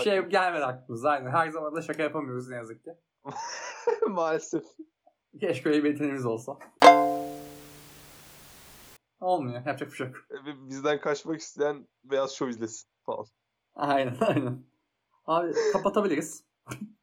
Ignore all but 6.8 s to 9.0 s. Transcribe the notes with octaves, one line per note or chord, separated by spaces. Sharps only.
D3 C5 F5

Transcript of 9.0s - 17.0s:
Olmuyor. Yapacak bir şey yok. E, Bizden kaçmak isteyen Beyaz Show izlesin falan. Aynen aynen. Abi kapatabiliriz.